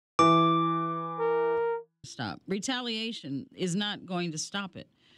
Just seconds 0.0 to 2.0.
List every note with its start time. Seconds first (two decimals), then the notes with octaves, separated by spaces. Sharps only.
0.19 E3 D6
1.20 A#4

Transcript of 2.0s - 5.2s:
stop. Retaliation is not going to stop it.